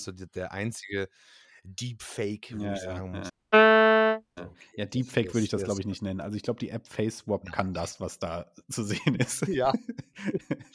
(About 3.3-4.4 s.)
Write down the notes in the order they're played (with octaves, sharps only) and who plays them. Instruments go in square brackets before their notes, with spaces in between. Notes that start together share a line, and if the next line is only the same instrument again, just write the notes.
[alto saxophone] A3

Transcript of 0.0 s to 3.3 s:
ist so der einzige Deepfake, wo Ja, ich sagen ja, muss.